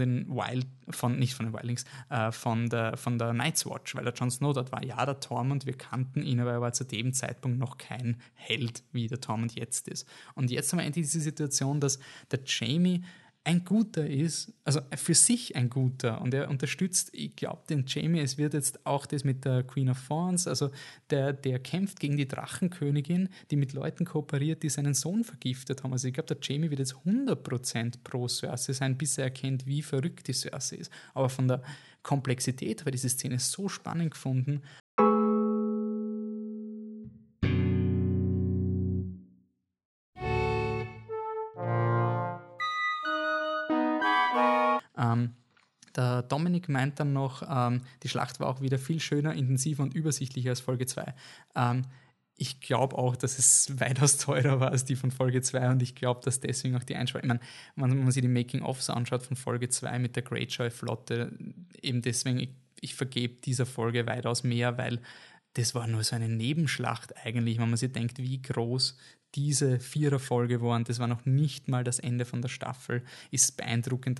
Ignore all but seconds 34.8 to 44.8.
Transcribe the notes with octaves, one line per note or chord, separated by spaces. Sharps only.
A3 G#4 B4 C#6 E6
F#2 B2 D3
A1 D2 A2 F#4 A4
A4
A#2 D3 F3
D#6 B6
D#4 F#6
B3 D#4
G#4 F#5 B5 D6 G6
B3 A#4 D#5 G#5 C#6